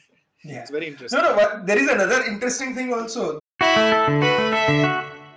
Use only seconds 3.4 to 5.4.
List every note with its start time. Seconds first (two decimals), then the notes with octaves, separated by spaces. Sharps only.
3.61 E4 F#4
3.76 A3
3.92 A4
4.08 D3
4.22 F#4 B4
4.38 A3
4.52 A4 E5
4.68 D3
4.84 F#4